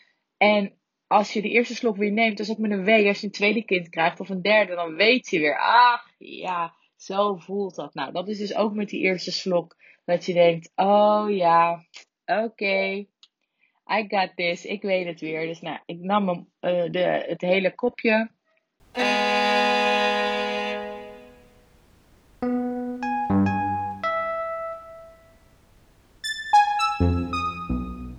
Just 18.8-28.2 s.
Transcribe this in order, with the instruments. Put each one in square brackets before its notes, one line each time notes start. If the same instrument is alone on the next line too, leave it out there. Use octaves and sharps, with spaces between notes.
[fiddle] G#3 B3
[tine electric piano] B3
G#5
G2
G#5
E5
[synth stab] A6
G#5
E6
F2
D#6
B1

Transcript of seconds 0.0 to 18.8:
En als je de eerste slok weer neemt, is ook met een wee. Als je een tweede kind krijgt of een derde, dan weet je weer, ach ja, zo voelt dat. Nou, dat is dus ook met die eerste slok. Dat je denkt, oh ja, oké, I got this, ik weet het weer. Dus nou, ik nam uh, de, het hele kopje